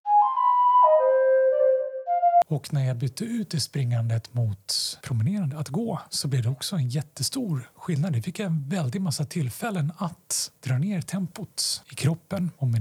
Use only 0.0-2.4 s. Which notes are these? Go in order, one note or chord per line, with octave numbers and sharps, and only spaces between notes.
G#5
C6
B5
B5
D#5
C5
D5
C5
F5
F5